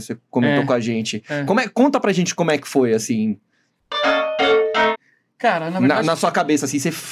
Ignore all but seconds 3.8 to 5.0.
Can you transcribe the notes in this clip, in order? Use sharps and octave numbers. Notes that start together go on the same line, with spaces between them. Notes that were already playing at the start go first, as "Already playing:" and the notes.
D5
A#3 C#4 F#4 A4 D#5
A#3 C#4 F#4 A4
A3 C4 D#4